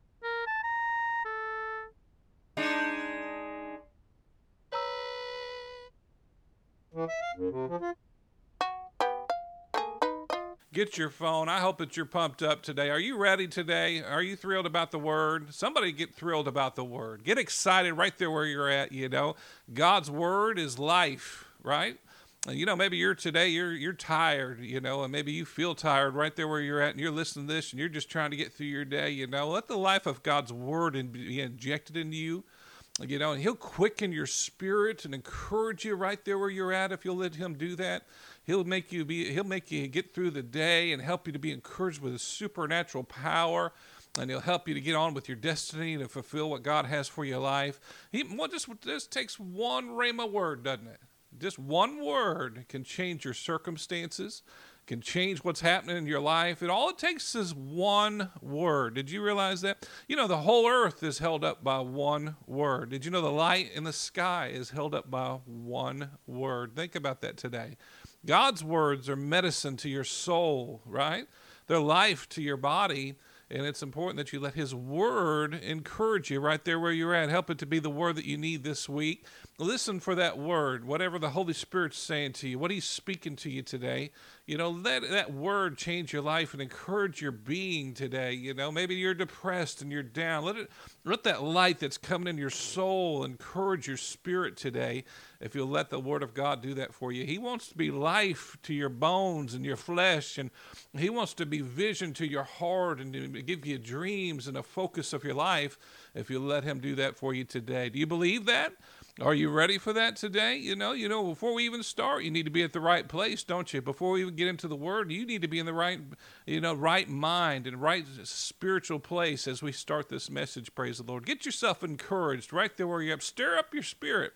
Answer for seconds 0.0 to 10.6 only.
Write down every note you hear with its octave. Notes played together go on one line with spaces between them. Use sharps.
A#4
A5
A#5
A4
G#3 D4 D#4
B4 C#5 A#5 E6
E3
E5
F5
F#2
C3
F3
F4
F#4
B3 G4
F5
A3 A#3 G#4
D#4 B4
F4 D#5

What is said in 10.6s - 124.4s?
get your phone. I hope that you're pumped up today. Are you ready today? Are you thrilled about the word? Somebody get thrilled about the word. Get excited right there where you're at, you know. God's word is life, right? You know, maybe you're today you're you're tired, you know, and maybe you feel tired right there where you're at and you're listening to this and you're just trying to get through your day, you know. Let the life of God's word be injected into you you know, and he'll quicken your spirit and encourage you right there where you're at if you'll let him do that. He'll make you be he'll make you get through the day and help you to be encouraged with his supernatural power. And he'll help you to get on with your destiny to fulfill what God has for your life. He well, just this takes one rhema word, doesn't it? Just one word can change your circumstances, can change what's happening in your life. And all it takes is one word. Did you realize that? You know, the whole earth is held up by one word. Did you know the light in the sky is held up by one word? Think about that today. God's words are medicine to your soul, right? They're life to your body. And it's important that you let His Word encourage you right there where you're at. Help it to be the word that you need this week. Listen for that word, whatever the Holy Spirit's saying to you, what He's speaking to you today. You know, let that word change your life and encourage your being today. You know, maybe you're depressed and you're down. Let it let that light that's coming in your soul encourage your spirit today. If you'll let the Word of God do that for you. He wants to be life to your bones and your flesh, and He wants to be vision to your heart and to give you dreams and a focus of your life if you let Him do that for you today. Do you believe that? Are you ready for that today? You know, you know, before we even start, you need to be at the right place, don't you? Before we even get into the word, you need to be in the right, you know, right mind and right spiritual place as we start this message. Praise the Lord. Get yourself encouraged right there where you're up. Stir up your spirit.